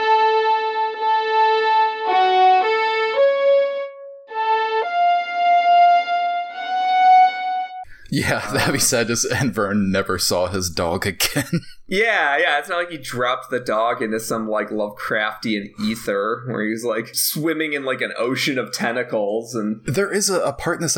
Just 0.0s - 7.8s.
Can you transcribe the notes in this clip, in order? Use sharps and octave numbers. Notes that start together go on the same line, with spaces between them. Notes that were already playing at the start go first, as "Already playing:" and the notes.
Already playing: A4
A4
F#4
A4
C#5
A4
F5
F#5